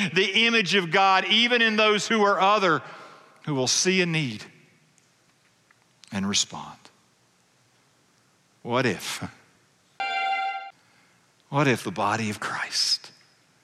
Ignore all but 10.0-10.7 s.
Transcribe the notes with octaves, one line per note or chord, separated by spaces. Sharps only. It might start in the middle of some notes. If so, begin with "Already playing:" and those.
Already playing: F5 G5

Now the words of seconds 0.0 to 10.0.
the image of God, even in those who are other, who will see a need and respond. What if?